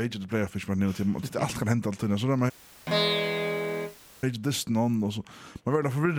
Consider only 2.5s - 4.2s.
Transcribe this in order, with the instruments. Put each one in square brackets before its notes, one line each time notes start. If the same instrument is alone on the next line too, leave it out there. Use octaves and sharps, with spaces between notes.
[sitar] E2 G#3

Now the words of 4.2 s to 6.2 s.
hit this någon och så man blir förvirrad